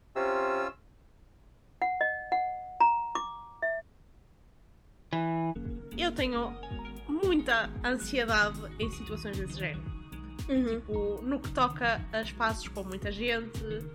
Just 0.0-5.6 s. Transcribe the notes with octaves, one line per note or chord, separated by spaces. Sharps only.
C3 C#4 F4 E6
F#5
D#5
F#5
A#5
D6
E5
E3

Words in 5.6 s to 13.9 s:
eu tenho muita ansiedade em situações desse género. Uhum. Tipo, no que toca a espaços com muita gente,